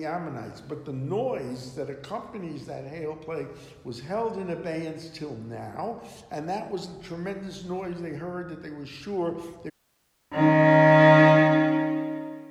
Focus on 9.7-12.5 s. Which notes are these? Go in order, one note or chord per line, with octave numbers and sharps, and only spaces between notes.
D#3 C#4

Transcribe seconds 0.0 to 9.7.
Ammonites. But the noise that accompanies that hail plague was held in abeyance till now, and that was the tremendous noise they heard that they were sure they